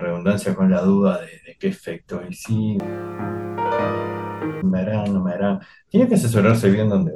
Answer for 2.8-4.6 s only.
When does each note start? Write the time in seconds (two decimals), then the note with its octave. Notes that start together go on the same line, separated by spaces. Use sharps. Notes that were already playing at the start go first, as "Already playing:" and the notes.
Already playing: G#2 F3 D5
3.19 G#2 F3
3.58 A#4
3.66 B4
3.72 D5
3.79 G#2 F3 D#5
4.42 D#3